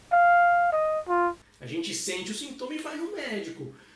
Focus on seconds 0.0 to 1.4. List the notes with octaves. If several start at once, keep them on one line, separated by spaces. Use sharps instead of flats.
F5
D#5
F4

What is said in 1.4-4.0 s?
A gente sente o sintoma e vai no médico.